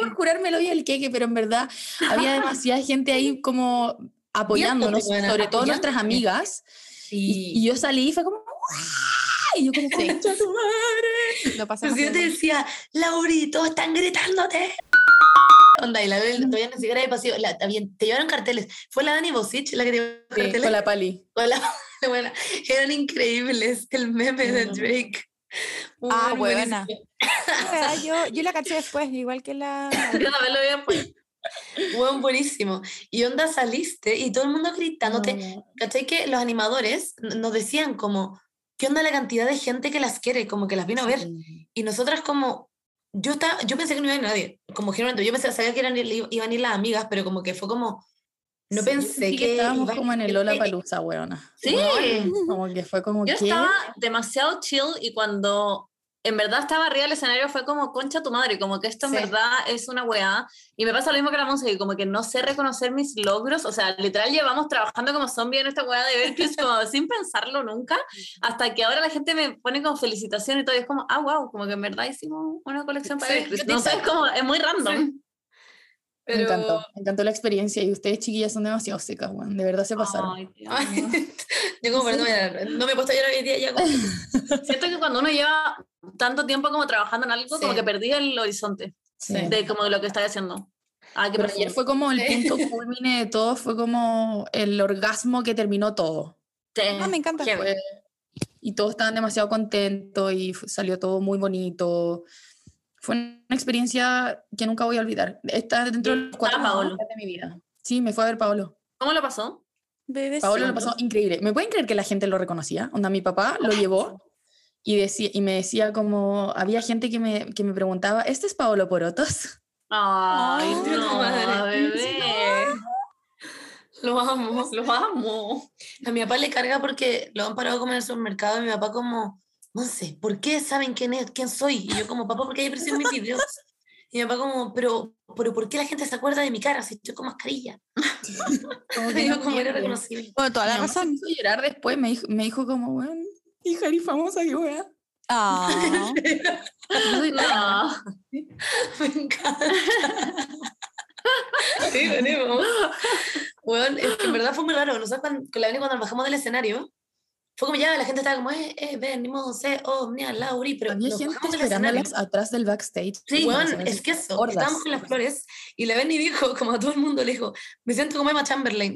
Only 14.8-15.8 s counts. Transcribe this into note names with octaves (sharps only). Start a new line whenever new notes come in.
F#6
F6
D#6
C#6
D#6
D#6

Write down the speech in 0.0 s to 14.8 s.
Por jurármelo y el queque, pero en verdad había demasiada gente ahí como apoyándonos, sobre todo nuestras amigas. Y, y yo salí y fue como... "¡Guau!", Y yo como, "Concha tu madre". Entonces yo te decía, Lauri, todos están gritándote.